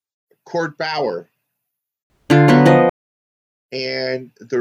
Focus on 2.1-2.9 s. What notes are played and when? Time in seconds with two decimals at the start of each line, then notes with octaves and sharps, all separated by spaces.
2.30 D3 F4
2.48 F#3 B3 B4
2.66 F3 D#5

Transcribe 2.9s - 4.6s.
And the